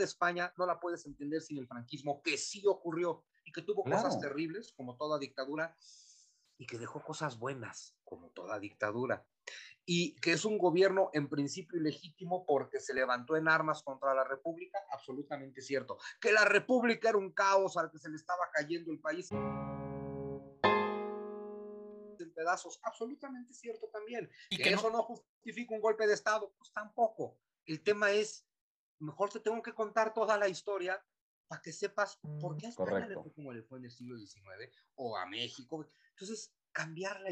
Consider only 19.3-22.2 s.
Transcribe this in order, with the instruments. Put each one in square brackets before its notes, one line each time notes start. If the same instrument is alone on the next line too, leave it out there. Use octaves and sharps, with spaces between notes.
[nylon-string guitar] D#2 C#3 G#3
[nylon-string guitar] G#3 A#3 F#4 [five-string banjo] G#4 C5 A5